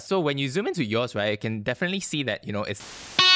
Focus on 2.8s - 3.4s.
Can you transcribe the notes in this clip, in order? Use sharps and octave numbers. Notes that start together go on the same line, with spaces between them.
F#4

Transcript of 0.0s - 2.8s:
So when you zoom into yours, right, you can definitely see that, you know, it's